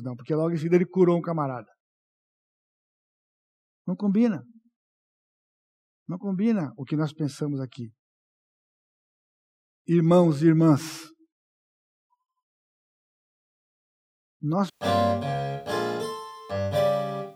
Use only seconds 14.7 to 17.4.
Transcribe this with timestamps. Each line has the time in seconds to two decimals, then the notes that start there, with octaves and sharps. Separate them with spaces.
14.81 G2 F#3 G3 A#3 C4 F4
15.21 C#2 C#3
15.66 A#1 G#3 F4 A4
16.00 A4 C6
16.50 G2
16.71 C#3 G3 D5 B5